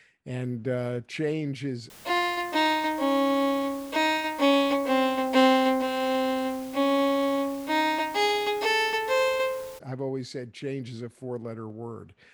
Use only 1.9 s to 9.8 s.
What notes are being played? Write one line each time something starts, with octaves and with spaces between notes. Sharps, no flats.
F4
D#4
C#4
D#4
C#4
C4
C4
C4
C#4
D#4
G#4
A4
C5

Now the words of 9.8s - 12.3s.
I've always said change is a four letter word.